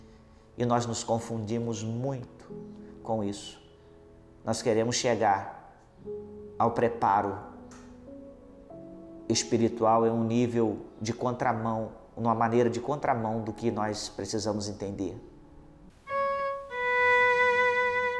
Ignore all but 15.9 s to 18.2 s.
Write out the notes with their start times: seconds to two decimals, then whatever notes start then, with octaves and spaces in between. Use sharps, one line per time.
16.09 C#5
16.73 B4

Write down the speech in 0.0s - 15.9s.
E nós nos confundimos muito com isso. Nós queremos chegar ao preparo espiritual em um nível de contramão, uma maneira de contramão do que nós precisamos entender.